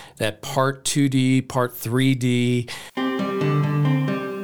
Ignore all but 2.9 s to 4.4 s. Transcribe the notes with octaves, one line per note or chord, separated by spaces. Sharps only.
C4 G4
G3
D3
D3
C4
G3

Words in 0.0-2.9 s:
that part two D, part three D,